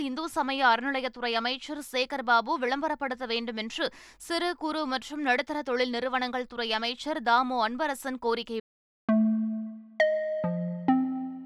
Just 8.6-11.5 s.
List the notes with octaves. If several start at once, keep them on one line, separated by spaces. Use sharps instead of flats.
A3
D#5
F3
C4